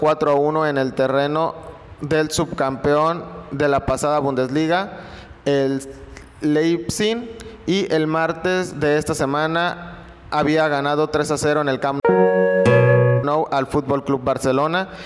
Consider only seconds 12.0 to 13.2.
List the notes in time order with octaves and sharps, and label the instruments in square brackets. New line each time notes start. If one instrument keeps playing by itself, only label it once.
[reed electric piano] F#3 A#4 [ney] C#5
[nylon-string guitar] B2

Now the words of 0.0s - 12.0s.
4 a 1 en el terreno del subcampeón de la pasada Bundesliga, el Leipzig y el martes de esta semana había ganado 3 a 0 en el Camp